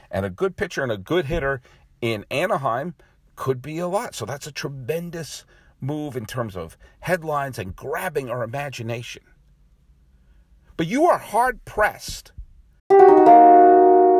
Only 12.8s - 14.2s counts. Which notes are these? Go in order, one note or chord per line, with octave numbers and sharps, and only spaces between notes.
G4
F#4
D#4
F#4
A#3